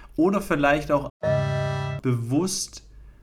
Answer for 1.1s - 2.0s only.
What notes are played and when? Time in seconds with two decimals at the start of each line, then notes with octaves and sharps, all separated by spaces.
1.23 E2 G#2 C#3 G3 D#5 E5